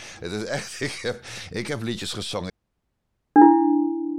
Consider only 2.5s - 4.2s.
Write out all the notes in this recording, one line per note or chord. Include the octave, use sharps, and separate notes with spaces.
D4
E4